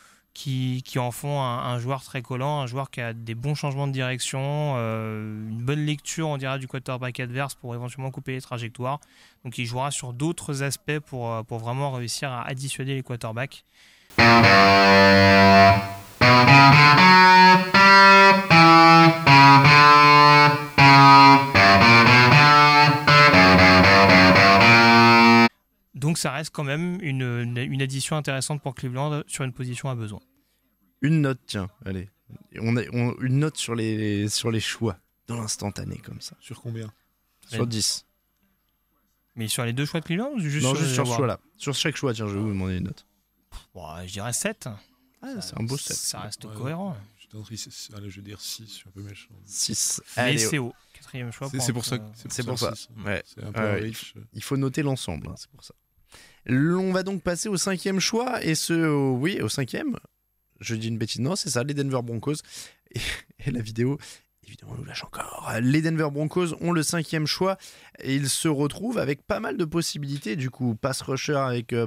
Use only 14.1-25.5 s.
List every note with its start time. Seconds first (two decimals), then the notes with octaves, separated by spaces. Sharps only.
14.19 A#2
14.44 G2
16.22 B2
16.48 C#3
16.72 D3
16.98 F#3
17.75 G3
18.51 E3
19.27 C#3
19.65 D3
20.79 C#3
21.55 G2
21.82 A#2
22.07 B2
22.32 D3
23.08 D3
23.33 F#2
23.59 F#2
23.84 G2
24.09 F#2
24.35 G2
24.61 A#2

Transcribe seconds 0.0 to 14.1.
qui, en font un, joueur très collant, un joueur qui a des bons changements de direction, euh, une bonne lecture, on dirait, du quarterback adverse pour éventuellement couper les trajectoires. Donc il jouera sur d'autres aspects pour, pour vraiment réussir à additionner les quarterbacks.